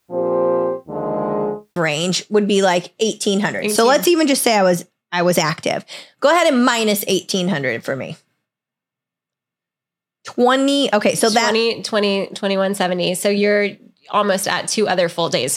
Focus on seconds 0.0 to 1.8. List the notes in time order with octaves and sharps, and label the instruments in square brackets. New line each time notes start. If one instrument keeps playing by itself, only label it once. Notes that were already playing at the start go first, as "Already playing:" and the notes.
[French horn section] A#2 F3 C4 G4 C5
D#2 D3 F3 G#3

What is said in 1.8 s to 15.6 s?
range would be like eighteen hundred. So let's even just say I was I was active. Go ahead and minus eighteen hundred for me. Twenty. Okay, so that 20, 20, 2170. So you're almost at two other full days